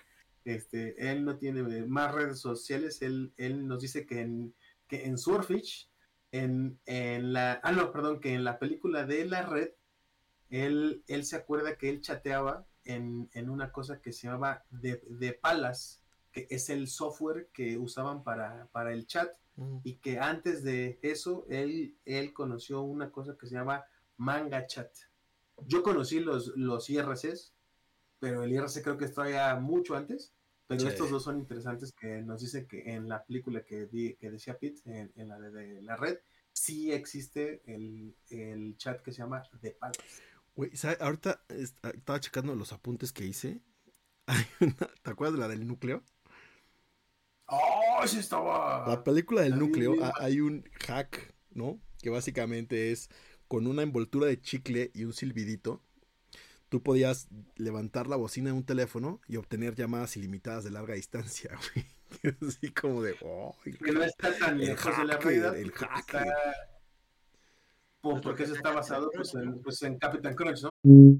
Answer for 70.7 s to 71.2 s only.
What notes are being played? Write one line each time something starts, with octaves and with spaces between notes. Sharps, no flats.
C#3